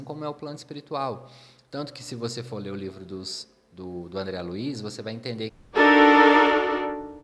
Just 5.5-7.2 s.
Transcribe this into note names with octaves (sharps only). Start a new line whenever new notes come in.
D4 D#4 F#4 A4 A#4 D5